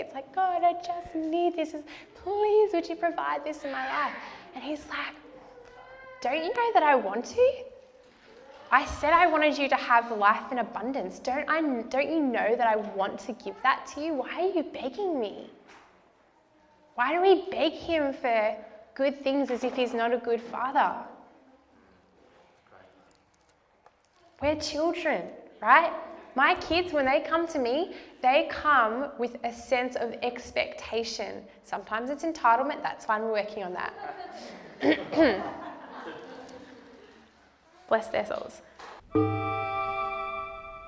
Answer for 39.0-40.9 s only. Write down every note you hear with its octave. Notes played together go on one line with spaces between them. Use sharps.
G#2 G4 A4 E5 D6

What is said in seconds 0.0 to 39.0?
It's like, God, I just need this. Please, would you provide this in my life? And He's like, Don't you know that I want to? I said I wanted you to have life in abundance. Don't, I, don't you know that I want to give that to you? Why are you begging me? Why do we beg him for good things as if he's not a good father? We're children, right? My kids, when they come to me, they come with a sense of expectation. Sometimes it's entitlement, that's fine, we're working on that. Bless their souls.